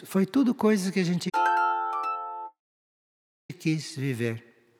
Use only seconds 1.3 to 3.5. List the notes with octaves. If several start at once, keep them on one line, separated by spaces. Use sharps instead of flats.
C4 F4 A4 F6
G6
F6
D6
E6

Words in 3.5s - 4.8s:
quis viver.